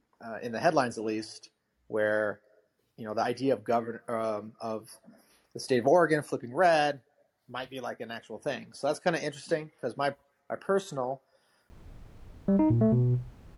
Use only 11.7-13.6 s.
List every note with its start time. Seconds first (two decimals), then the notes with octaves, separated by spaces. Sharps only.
12.48 G3
12.59 D#4
12.70 A#2
12.81 A3
12.92 B2